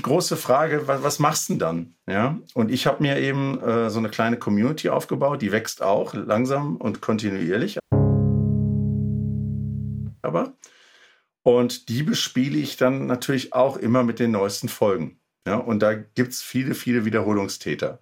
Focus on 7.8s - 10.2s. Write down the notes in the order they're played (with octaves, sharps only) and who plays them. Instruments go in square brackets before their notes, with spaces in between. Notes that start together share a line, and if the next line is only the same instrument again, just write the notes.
[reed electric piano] D2 G#2 C#3 G#3